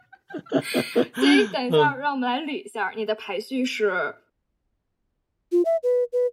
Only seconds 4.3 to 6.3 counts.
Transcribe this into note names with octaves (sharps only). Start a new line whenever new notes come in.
F4
E5
B4
B4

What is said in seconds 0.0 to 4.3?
所以等一下，让我们来捋一下，你的排序是？